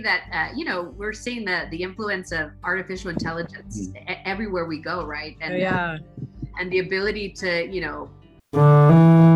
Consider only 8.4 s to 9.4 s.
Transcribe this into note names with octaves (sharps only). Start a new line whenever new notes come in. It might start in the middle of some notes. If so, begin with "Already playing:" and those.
D3
E3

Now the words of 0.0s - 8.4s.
be that. Uh, you know, we're seeing the the influence of artificial intelligence e- everywhere we go, right? Oh, yeah. And the ability to, you know,